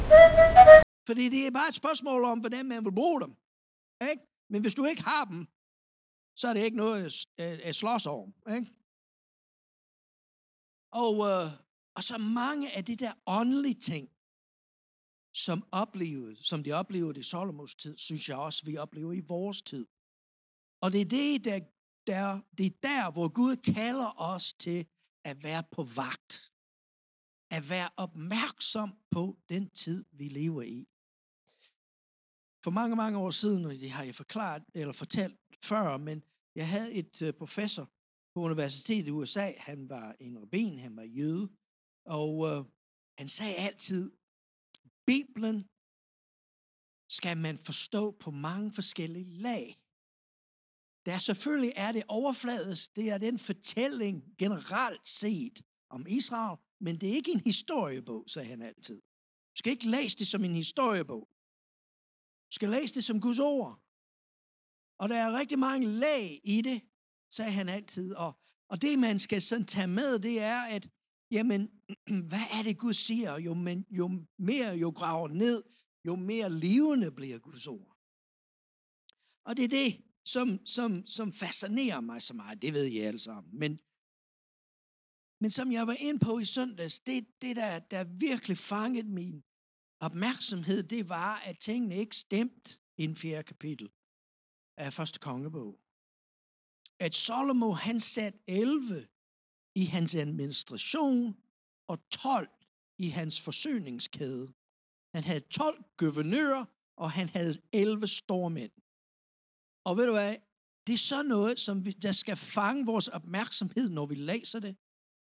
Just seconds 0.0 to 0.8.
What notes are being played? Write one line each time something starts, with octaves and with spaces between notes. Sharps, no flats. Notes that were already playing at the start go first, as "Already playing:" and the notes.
D#5
E5
E5
F#5
D#5